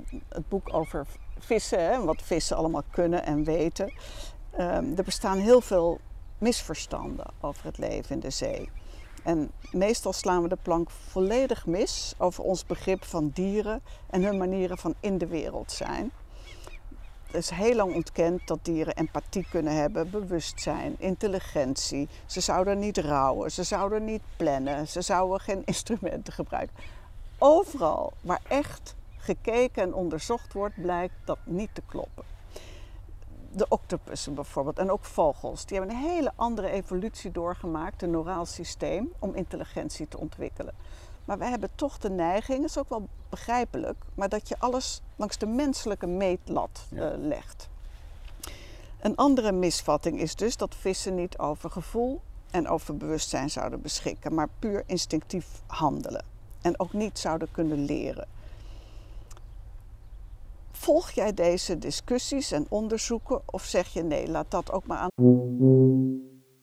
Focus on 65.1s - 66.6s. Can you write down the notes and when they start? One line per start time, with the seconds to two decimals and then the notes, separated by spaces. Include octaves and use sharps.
65.19 B2
65.60 C3